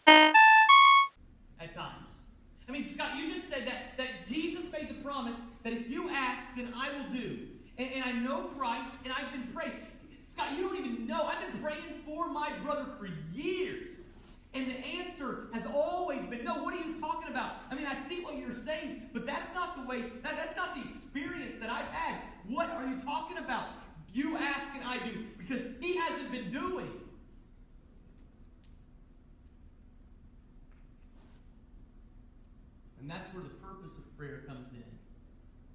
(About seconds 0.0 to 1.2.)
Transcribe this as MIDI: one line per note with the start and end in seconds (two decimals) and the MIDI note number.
0.07 0.27 63
0.35 0.64 81
0.69 1.02 85